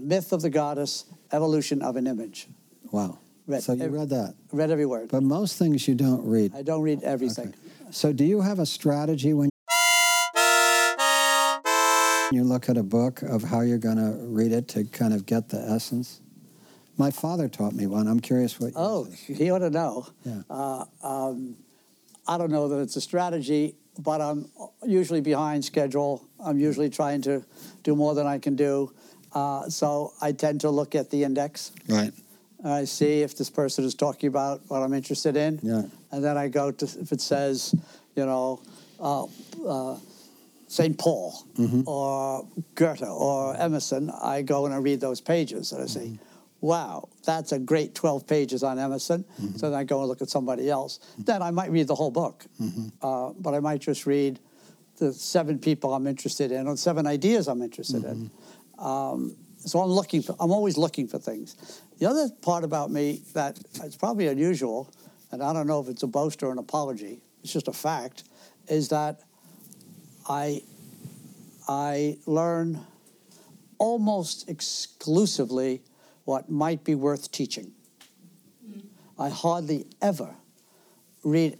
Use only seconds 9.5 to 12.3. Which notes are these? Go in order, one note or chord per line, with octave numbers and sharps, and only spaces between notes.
F5 B5
F4 A#4 E5
C#4 D#5 A#5
E4 A4 C5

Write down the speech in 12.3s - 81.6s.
you look at a book of how you're going to read it to kind of get the essence? My father taught me one. I'm curious what Oh, he ought to know. Yeah. Uh, um, I don't know that it's a strategy, but I'm usually behind schedule. I'm usually trying to do more than I can do. Uh, so I tend to look at the index. Right. And I see if this person is talking about what I'm interested in. Yeah. And then I go to, if it says, you know, uh, uh, St. Paul or Goethe or Emerson, I go and I read those pages and I say, wow, that's a great 12 pages on Emerson. So then I go and look at somebody else. Then I might read the whole book, uh, but I might just read the seven people I'm interested in or seven ideas I'm interested in. Um, so I'm looking for, I'm always looking for things. The other part about me that it's probably unusual, and I don't know if it's a boast or an apology, it's just a fact, is that I I learn almost exclusively what might be worth teaching. I hardly ever read